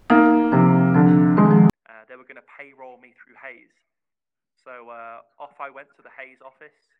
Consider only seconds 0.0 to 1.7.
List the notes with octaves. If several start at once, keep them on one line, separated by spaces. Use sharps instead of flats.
A#3 D#4
C3 F3
D3 F3
D#3 G#3
F3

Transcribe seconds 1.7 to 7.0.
uh, they were going to payroll me through Hays. So uh, off I went to the Hays office